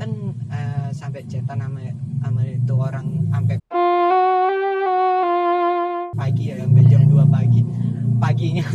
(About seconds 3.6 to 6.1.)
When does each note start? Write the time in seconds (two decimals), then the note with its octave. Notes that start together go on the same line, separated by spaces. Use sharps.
3.73 F4
4.11 F#4
4.49 G4
4.86 F#4
5.23 F4